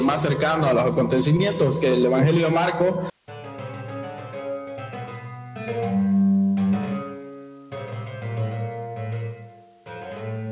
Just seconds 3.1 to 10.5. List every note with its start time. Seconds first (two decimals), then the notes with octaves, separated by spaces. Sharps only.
3.28 D3 D4
3.44 C#3 C#4
3.58 C3 C4
3.67 C#4
3.73 C3 C4
3.88 C#3 C#4
4.03 D3 D4
4.18 C3 C4
4.33 C#3 C#4
4.67 C#4
4.78 C3 C4
4.93 B2 B3
5.07 B2 B3
5.56 A3
5.67 A#2 A#3
5.82 G2 G3
6.57 G2 G3
6.73 D2 D3
6.83 C3
6.87 C#3
7.72 C#3
7.77 C3
7.87 B2
7.92 C3
8.06 C3
8.22 A#2
8.37 A2
8.51 A#2
8.96 A2
9.12 A#2
9.86 F2 F3
10.01 F#2 F#3
10.11 G#3
10.16 A2 A3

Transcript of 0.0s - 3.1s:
más cercano a los acontecimientos, que el evangelio de Marcos